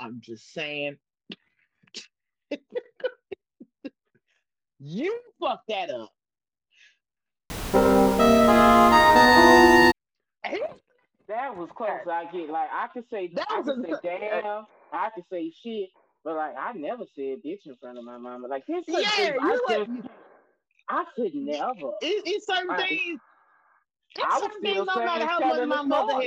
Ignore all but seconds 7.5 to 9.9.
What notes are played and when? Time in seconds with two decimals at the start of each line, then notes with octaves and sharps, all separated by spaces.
7.74 G3 C4 A#4
8.19 A#3 D#5 E5
8.47 F4 G#4
8.92 D#4 A#5
9.15 B3 A5 A#5
9.35 B3 E4 F4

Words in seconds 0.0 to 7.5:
I'm just saying. You fucked that up.